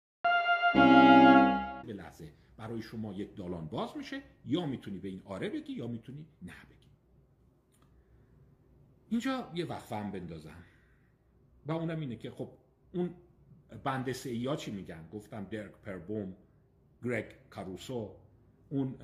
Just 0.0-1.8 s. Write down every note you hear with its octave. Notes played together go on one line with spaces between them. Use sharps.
F5
C2 C#4